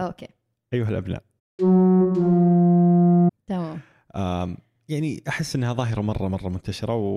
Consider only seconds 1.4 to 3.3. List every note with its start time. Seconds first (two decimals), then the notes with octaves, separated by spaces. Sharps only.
1.61 F#3
2.16 F3